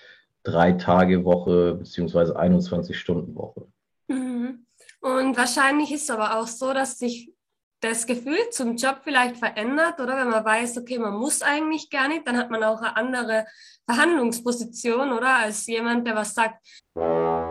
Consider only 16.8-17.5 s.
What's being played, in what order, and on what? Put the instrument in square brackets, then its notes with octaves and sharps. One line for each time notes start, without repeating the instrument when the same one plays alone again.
[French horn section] E2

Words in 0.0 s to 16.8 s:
drei Tage Woche beziehungsweise 21 Stunden Woche. Mhm. Und wahrscheinlich ist es aber auch so, dass sich das Gefühl zum Job vielleicht verändert, oder wenn man weiß, okay, man muss eigentlich gar nicht, dann hat man auch eine andere Verhandlungsposition, oder als jemand, der was sagt,